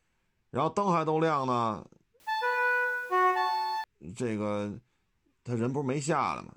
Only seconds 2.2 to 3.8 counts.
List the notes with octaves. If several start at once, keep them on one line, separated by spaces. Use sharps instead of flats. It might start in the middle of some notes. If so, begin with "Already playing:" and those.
A5
B4
F#4
A5